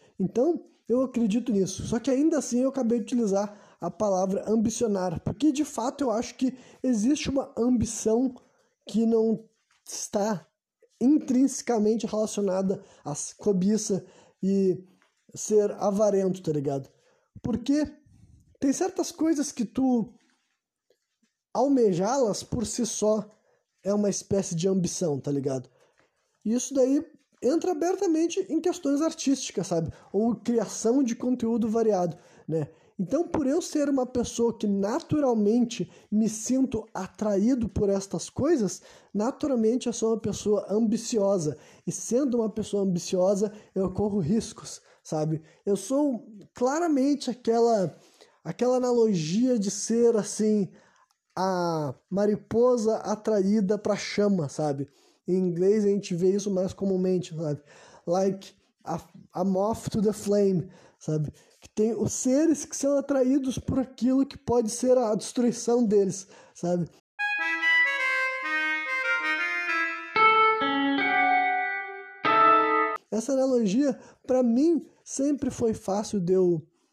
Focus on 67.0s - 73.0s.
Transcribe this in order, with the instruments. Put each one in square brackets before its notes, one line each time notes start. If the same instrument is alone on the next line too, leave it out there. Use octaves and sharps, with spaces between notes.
[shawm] G#5
E4
B5
C#5
C5
D#4
C5
A#4
D#4
F4
E4
[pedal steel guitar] A4
C#4
G4 F#5
D#4 A4 E5 A5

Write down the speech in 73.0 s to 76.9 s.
Essa analogia, para mim, sempre foi fácil de eu